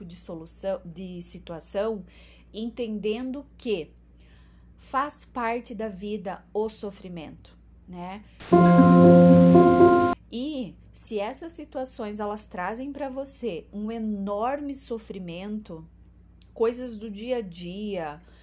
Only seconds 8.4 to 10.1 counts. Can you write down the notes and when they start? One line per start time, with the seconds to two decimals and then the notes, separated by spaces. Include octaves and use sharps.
8.52 F3 F4
8.78 C4
9.04 F4
9.29 C4
9.54 F4
9.80 F4